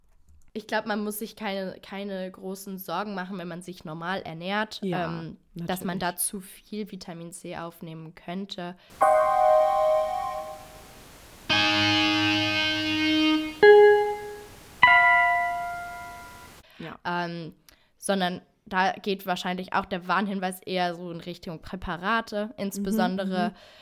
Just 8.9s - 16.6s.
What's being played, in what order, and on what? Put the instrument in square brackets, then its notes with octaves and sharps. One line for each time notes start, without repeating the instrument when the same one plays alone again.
[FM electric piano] D#5 F#5 G5 C6 C#6
[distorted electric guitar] D#4 G#5
[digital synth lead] G#4
[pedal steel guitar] F5 B5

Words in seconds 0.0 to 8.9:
ich glaube, man muss sich keine, keine großen Sorgen machen, wenn man sich normal ernährt, ja, ähm, dass man da zu viel Vitamin C aufnehmen könnte.